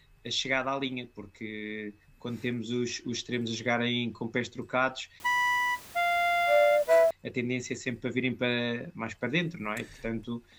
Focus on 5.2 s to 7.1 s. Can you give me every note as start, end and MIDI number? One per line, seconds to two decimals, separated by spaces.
5.25 5.74 83
5.96 6.75 77
6.48 6.82 74
6.88 7.03 71
6.88 7.07 76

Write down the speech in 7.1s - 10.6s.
a tendência é sempre para virem para, mais para dentro, não é? Portanto,